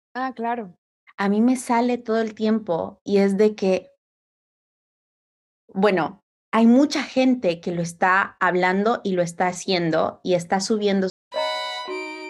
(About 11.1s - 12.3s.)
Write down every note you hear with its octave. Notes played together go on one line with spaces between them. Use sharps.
C#5 D#5 F#5 A#5 B5
D#4 F#4 D7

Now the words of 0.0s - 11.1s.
Ah, claro a mí me sale todo el tiempo y es de que, bueno, hay mucha gente que lo está hablando y lo está haciendo y está subiendo